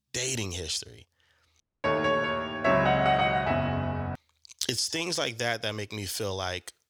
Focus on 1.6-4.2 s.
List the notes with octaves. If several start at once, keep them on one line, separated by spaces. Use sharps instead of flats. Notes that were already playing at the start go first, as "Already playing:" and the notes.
D#2 D#3 A3 C#5
C#5
C#5
C#2 C#3 F#3 C4 C#5 E5
D#5 F#5
D#5 F#5
D#5 F#5
F#1 E2 C#3 E5 G#5